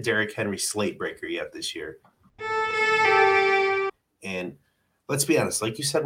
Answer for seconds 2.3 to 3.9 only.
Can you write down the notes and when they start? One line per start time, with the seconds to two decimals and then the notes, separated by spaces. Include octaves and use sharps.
2.41 A4
2.73 A4
3.04 G4